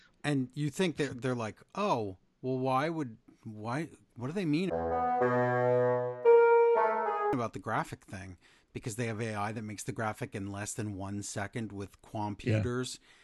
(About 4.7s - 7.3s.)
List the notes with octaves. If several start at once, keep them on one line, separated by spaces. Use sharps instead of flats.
E2
B3
B2
A#4
A3
G#4